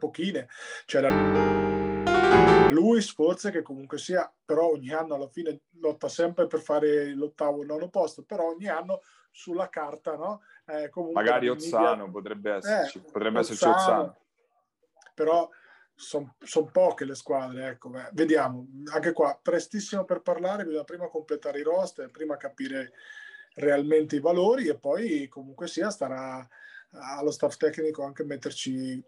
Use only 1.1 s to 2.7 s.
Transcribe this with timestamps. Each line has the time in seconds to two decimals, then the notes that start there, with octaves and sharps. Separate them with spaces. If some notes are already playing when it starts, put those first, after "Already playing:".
Already playing: G1 G2 D#3 G4 A4
1.35 G#4 A#4
2.07 F4
2.14 F#4
2.23 G4
2.31 A#1 A2 E3 G3 F#4 G#4
2.47 G4 A4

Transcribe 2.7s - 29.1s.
Luis, forse, che comunque sia, però ogni anno alla fine lotta sempre per fare l'ottavo o nono posto, però ogni anno sulla carta, no? Eh, Magari Ozzano media... potrebbe esserci, eh, potrebbe esserci Ozzano. Però sono son poche le squadre, ecco, beh, vediamo. Anche qua, prestissimo per parlare, bisogna prima completare i roster, prima capire realmente i valori e poi comunque sia starà allo staff tecnico anche metterci